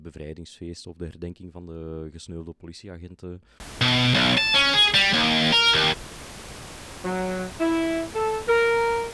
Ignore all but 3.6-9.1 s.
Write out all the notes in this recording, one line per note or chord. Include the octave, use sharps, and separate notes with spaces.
B2
B1
A5
C#4
G#4
G3
D#2
A#4
D#2
F#3
E4
A4
A#4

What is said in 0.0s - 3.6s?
bevrijdingsfeest of de herdenking van de gesneuvelde politieagenten.